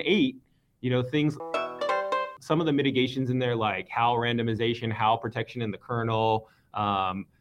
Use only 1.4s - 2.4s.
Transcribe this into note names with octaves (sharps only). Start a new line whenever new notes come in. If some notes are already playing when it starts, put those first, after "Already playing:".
Already playing: E3
B2 E5
D5
G3 C5
C5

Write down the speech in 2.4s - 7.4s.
Some of the mitigations in there like HAL randomization, HAL protection in the kernel, um,